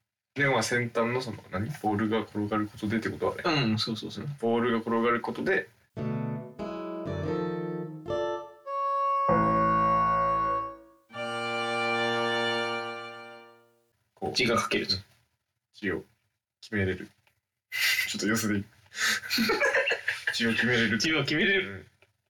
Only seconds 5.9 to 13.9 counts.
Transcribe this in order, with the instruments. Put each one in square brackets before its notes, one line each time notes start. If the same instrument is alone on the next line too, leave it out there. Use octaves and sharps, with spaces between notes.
[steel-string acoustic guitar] B2 D3 A3
F#3 G#3 E4
F#2 D3 D5
D#3 F3 A4
F4 A4 D5
[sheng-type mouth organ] C#5
[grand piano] A1
[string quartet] A#2 D5 G5 F6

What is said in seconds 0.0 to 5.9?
で、まあ先端のその、何？ボールが転がることでってことはね。うん、そうそうそう。ボールが転がることで、